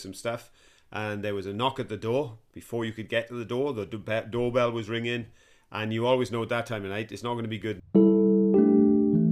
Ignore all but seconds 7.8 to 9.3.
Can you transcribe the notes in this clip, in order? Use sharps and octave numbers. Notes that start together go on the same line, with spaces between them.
G3 E4 A4
A3 D4 G4
E3 A3